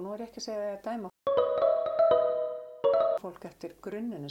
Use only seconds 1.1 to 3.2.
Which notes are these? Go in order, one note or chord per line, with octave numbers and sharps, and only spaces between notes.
C#5
B4 D#5
D#5
C#5 E5
D#5
E5
B4 D#5
A#4 C#5
E5
D#5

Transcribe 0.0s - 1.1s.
nú er ég ekki að segja að dæma